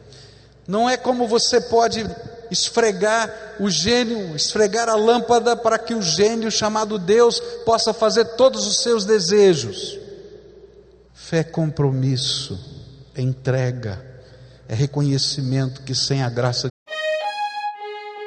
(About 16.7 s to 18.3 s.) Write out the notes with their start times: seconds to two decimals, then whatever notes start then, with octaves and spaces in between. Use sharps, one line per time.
16.90 D#5
17.24 G#5
17.79 G#4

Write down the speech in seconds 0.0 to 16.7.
não é como você pode esfregar o gênio, esfregar a lâmpada para que o gênio chamado Deus possa fazer todos os seus desejos. Fé é compromisso, é entrega, é reconhecimento que sem a graça